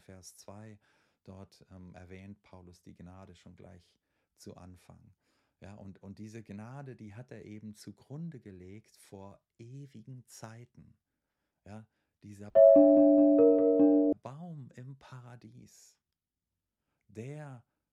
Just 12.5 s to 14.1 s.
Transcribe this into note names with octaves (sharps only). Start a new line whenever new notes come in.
C#5 E5
D4
D4
D4
A#4
A#4
D4